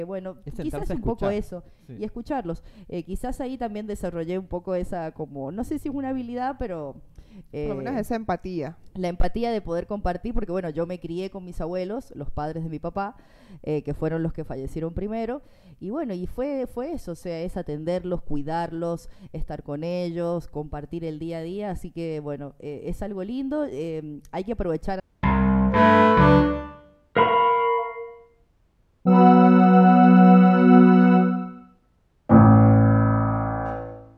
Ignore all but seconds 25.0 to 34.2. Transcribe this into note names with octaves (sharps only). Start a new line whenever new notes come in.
C2
G2 A3 B4
C#2 F#3 D4
A#4 F5 B5 C#6
F#3 B3 F#5 E6
A1 A2